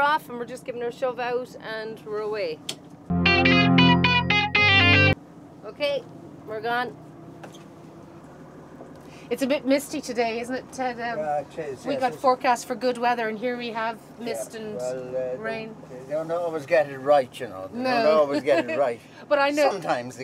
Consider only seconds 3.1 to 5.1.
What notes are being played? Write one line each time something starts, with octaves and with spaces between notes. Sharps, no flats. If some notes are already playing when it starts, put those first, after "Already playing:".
Already playing: F2 C3 F3 C4
G4
G4
G#4
B4
B4
G#4
G2 D3 G3 C4 G#4
G4
F4
G4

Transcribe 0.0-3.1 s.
off and we're just giving her a shove out and we're away.